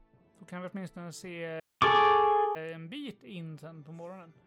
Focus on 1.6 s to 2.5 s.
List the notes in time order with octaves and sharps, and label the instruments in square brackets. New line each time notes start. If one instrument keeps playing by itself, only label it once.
[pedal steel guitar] G#4 A4 C#6 D6